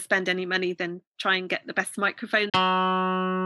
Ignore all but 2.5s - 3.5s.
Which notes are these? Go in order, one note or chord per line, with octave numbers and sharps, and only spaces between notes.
F#3